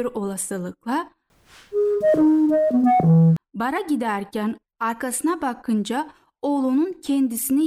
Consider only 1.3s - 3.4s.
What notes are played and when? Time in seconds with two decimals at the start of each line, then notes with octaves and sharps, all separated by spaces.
1.73 G#4
2.02 D#5
2.17 D#4
2.51 D#5
2.72 B3
2.85 F#5
3.03 E3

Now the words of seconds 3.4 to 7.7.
bara giderken arkasına bakınca oğlunun kendisini